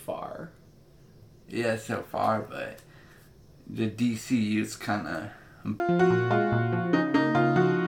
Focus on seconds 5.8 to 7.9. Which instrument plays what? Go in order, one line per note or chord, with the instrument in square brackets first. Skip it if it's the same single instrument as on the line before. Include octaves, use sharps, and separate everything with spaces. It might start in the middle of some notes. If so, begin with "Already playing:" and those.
Already playing: [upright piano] F4
[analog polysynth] F3
[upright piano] F#4
[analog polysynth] A#2
[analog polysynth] G#3 [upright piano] F4
[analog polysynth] A#2
F3
[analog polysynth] C#3 [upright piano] D#4
[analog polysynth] A#3 [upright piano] D#4
[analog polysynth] C#3 [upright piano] F4
[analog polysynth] F3 [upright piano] F#4